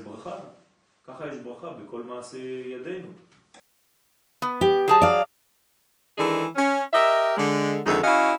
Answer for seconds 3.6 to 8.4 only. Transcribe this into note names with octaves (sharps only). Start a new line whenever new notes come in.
B3
G4
F#3 G#4 A5
D5 F5
D#3 E3 G#3 D4 G#4 A4
C#4
G4 A#4 D#5 E5
D3 G#3
F2 D3 D#3 G#3 D#4 E5
C#4 E4 F#4 D#5 F5